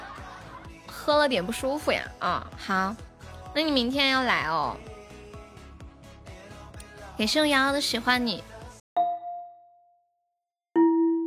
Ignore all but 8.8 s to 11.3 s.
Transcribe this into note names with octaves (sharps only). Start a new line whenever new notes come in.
F5
E4